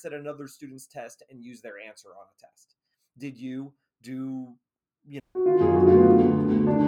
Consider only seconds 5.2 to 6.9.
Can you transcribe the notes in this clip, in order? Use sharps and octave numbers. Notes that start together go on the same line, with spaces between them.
F#4
D#3 F4
F#2 G#4
D3 F#4
F4
D2
B3
D3
D2
D3
D2
D#3 D4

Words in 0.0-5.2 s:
at another student's test and use their answer on a test? Did you do, you